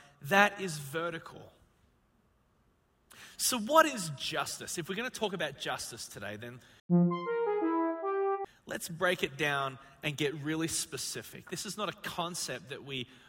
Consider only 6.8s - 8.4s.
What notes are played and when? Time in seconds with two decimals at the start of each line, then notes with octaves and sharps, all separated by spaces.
6.89 F3
7.10 C6
7.26 A#4
7.46 G#4
7.61 E4
8.02 G4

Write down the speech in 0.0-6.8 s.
that is vertical. So, what is justice? If we're going to talk about justice today, then